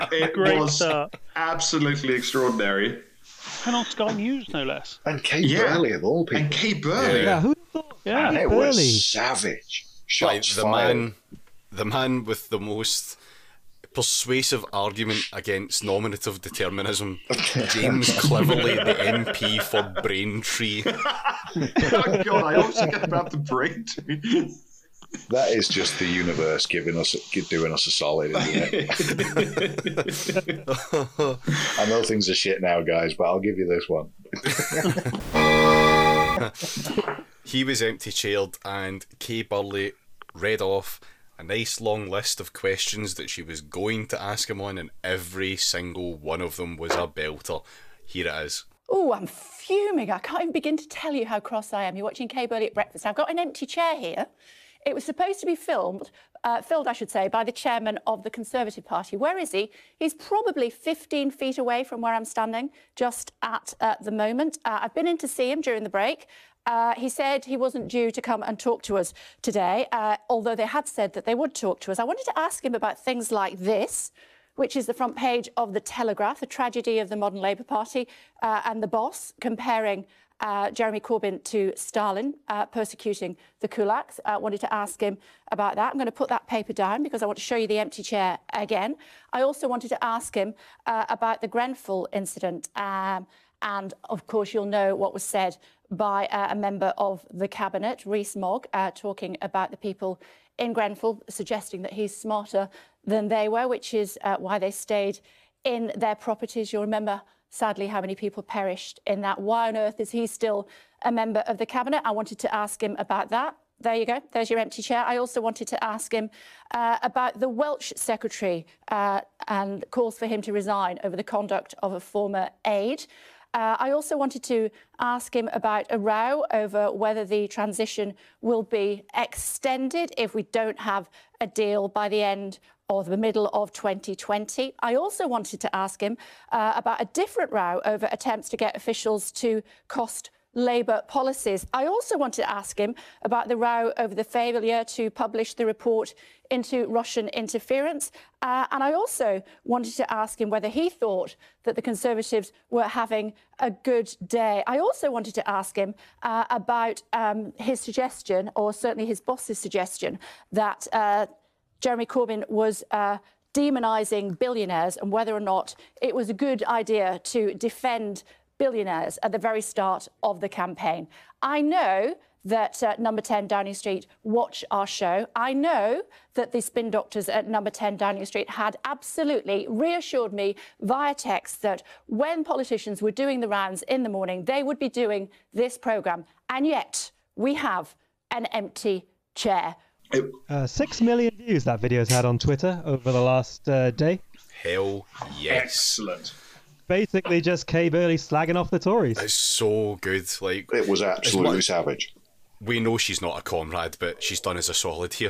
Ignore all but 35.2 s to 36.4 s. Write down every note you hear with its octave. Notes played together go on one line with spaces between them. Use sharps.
D#2 G#5 D6 B6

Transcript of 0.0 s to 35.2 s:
it Great was start. absolutely extraordinary. And on Sky News, no less. And Kate Yeah. Burley, of all people. And Kay Burley. Yeah, who thought? Yeah. and it Burley. was savage. Like the fired. man, the man with the most persuasive argument against nominative determinism, James Cleverly, the MP for Braintree. oh God, I always forget about the brain. tree. That is just the universe giving us, doing us a solid, isn't it? I know things are shit now, guys, but I'll give you this one.